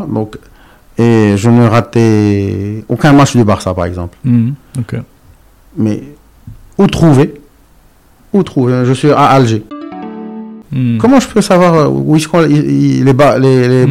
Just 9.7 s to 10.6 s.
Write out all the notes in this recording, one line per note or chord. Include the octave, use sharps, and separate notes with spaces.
D4
E4
F#3
A3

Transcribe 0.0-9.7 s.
Donc, et je ne ratais aucun match du Barça, par exemple. Hmm, ok. Mais où trouver? Où trouver? Je suis à Alger.